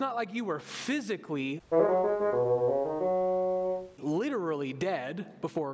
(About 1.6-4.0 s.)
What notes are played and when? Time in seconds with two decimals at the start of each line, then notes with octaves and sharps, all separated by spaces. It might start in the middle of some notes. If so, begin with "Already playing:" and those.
1.72 E3
1.80 G#3
1.88 F#3
2.04 G#3
2.20 G#3
2.32 B2
2.45 B2
2.57 B2
2.69 C#3
2.85 D#3
3.00 F#3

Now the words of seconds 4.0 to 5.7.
literally dead before